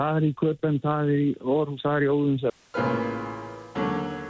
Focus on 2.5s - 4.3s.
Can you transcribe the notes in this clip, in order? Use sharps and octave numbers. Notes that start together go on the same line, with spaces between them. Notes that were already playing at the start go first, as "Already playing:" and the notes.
A1 A#2 C#3 B4 F6
D#2 D3 F#3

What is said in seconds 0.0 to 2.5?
það er í köpum, það er í orðum, það er í óðum, það